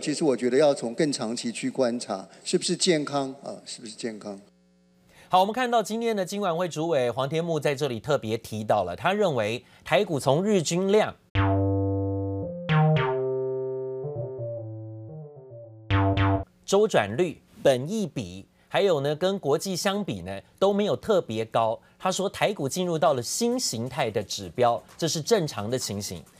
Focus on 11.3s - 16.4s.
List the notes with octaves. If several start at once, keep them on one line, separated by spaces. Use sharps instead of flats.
G2
F3
D#3
C3
D3
A#2
C3
A#2
A2
D#3
D3
C3
A#2
A2
G2
G2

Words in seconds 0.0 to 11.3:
其实我觉得要从更长期去观察，是不是健康啊？是不是健康？好，我们看到今天的金管会主委黄天牧在这里特别提到了，他认为台股从日均量、